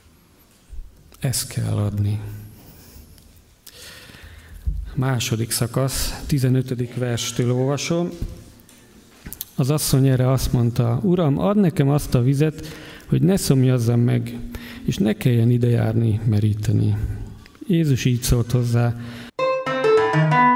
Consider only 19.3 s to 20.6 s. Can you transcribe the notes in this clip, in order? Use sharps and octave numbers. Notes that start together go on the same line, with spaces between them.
C5
C4
A4
A2
D#3
B3